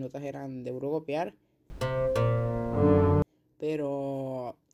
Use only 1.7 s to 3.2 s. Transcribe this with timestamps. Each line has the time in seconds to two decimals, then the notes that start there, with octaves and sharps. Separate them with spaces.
1.81 C3
2.16 A#2
2.73 F#2 D3